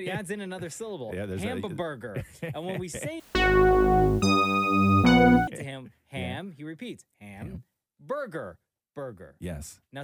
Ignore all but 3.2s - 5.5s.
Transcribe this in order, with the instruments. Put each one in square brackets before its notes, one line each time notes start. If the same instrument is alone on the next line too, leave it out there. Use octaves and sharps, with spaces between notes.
[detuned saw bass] G#1 [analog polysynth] F#4
[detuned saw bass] G2 [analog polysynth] D#6
[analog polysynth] A#1 F#5 [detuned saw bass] B3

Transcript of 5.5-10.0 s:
it to him, ham, he repeats ham, burger, burger. Yes. Now